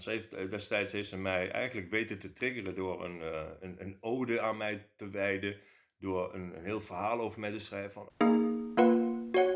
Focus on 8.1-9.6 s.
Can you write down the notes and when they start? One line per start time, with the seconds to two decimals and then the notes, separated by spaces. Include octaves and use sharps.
8.21 A#3 D#4 G#4
8.77 A#3 F4 B4 F#5
9.34 F#4 C#5 F#5